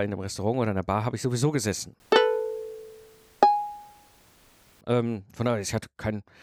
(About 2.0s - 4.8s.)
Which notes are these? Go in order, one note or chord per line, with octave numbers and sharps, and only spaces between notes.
A4 B4
G#5